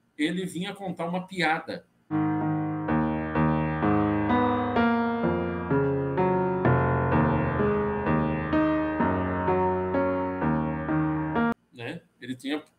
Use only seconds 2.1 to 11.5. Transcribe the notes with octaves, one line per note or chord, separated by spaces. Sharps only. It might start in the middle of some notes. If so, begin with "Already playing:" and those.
Already playing: G#2 D#3
D#3
D#2
D#2
G#2
B3
A#3
F2
C#3
F#3
F1
D#2
G#3
D#2
D#4
F#2
F#3
C#4
D#2
D#3
A#3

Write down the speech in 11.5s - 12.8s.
né? Ele tinha